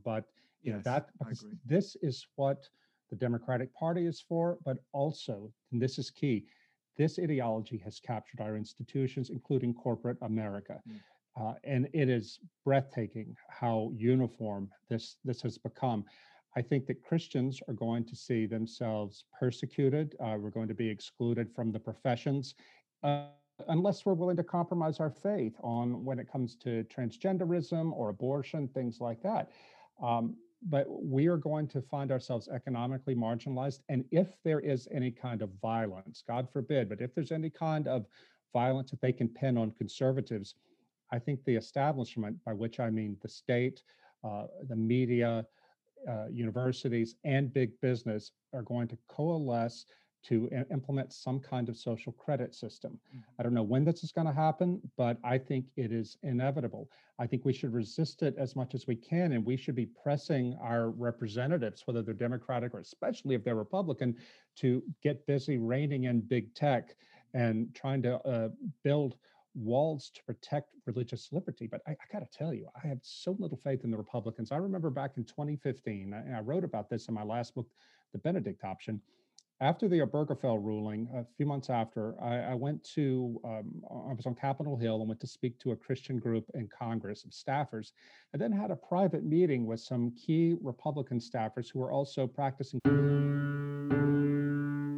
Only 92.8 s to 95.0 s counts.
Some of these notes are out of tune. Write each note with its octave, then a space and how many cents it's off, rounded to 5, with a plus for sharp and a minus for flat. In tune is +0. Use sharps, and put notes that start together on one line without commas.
D3 -45
D3 -35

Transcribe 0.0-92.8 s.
But you yes, know that this is what the Democratic Party is for, but also, and this is key, this ideology has captured our institutions, including corporate America. Mm. Uh, and it is breathtaking how uniform this, this has become. I think that Christians are going to see themselves persecuted. Uh, we're going to be excluded from the professions. Uh, unless we're willing to compromise our faith on when it comes to transgenderism or abortion, things like that. Um, but we are going to find ourselves economically marginalized. And if there is any kind of violence, God forbid, but if there's any kind of violence that they can pin on conservatives, I think the establishment, by which I mean the state, uh, the media, uh, universities, and big business, are going to coalesce to implement some kind of social credit system. Mm-hmm. I don't know when this is going to happen, but I think it is inevitable. I think we should resist it as much as we can, and we should be pressing our representatives, whether they're Democratic or especially if they're Republican, to get busy reining in big tech and trying to uh, build walls to protect religious liberty. But I, I got to tell you, I have so little faith in the Republicans. I remember back in 2015, and I wrote about this in my last book, The Benedict Option after the Obergefell ruling, a few months after, I, I went to, um, I was on Capitol Hill and went to speak to a Christian group in Congress of staffers, and then had a private meeting with some key Republican staffers who were also practicing